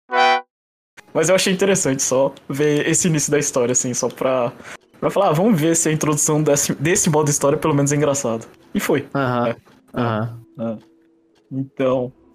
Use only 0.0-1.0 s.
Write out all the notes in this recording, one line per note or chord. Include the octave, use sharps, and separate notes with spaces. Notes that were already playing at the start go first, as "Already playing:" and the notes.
B3 F#4 B4 E5 G5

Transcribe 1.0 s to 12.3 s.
Mas eu achei interessante só ver esse início da história, assim, só pra, pra falar, ah, vamos ver se a introdução desse, desse modo história pelo menos é engraçado. E foi. Aham. É. Aham. É. Então.